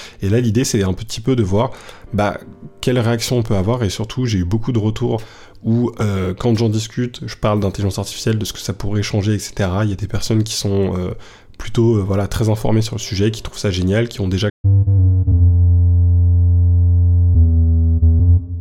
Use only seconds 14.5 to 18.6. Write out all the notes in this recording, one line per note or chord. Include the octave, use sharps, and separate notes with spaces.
G2
G2
F#2
F#2
F2
E2
E2
F2